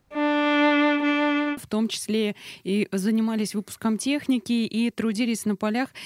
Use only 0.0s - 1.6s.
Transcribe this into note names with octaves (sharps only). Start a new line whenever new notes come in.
D4
D4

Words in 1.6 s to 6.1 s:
в том числе и занимались выпуском техники, и трудились на полях,